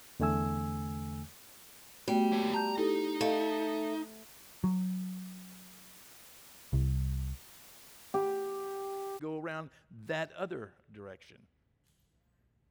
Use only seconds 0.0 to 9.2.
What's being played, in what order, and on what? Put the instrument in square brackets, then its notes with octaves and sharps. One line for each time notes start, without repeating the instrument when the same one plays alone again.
[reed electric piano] E2 D3 A3 G#5 E6
[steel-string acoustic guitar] G3 [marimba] A3 B3 F#4
[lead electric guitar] A#3 C#5
[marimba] A5 G6 [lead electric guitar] A#5
[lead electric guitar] D#4 [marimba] E4 G4 A4
[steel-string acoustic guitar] A3 [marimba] A4 D#5 F5
[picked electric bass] F#3
C2
[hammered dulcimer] G4